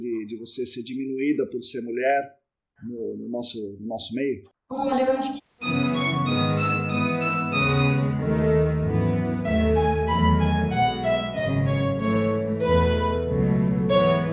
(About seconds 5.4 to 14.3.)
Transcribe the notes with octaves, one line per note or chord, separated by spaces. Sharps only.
F#2 C#3 E3 B3 D#6
C#6
G#2 D#3 G#3 B3 D#6
E6
G#2 E3 B3 D#6
E6
D#2 C#3 G#3 B3 D#6
D#2 D#3 A3
G#1 F#2 E3 B3
D#2 D#3 A3 E5
G#5
E2 D#3 F#3 A3 B5
G#5
B1 B2 G#3 F#5
E5
G#1 F#2 C#3 D#5
C#5
G#2 E3 A3 C#5
E2 B2 A3 B4
C#2 B2 F#3 A3
G#2 E3 G#3 B3 C#5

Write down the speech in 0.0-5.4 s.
de, de você ser diminuída por ser mulher no, no nosso, no nosso meio? Olha, eu acho